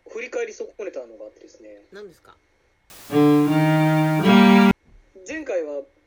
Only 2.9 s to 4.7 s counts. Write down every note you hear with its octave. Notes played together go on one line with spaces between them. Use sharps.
D3
D#3
G3 A#3